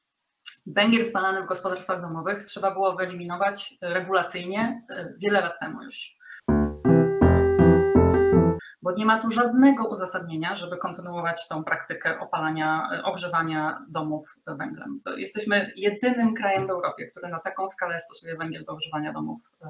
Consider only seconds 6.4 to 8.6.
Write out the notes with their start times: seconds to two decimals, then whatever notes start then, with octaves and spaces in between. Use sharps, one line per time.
6.48 D2
6.85 C3 E3 G4
7.21 F1 G4
7.59 F2 E3 G4
7.95 F1 A4
8.14 G4
8.32 F2 E3 A4